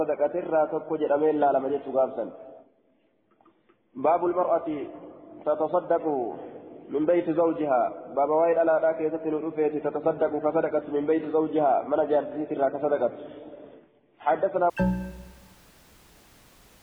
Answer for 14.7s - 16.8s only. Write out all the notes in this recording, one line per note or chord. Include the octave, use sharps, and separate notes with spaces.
B1 F#3 A5 G6 E7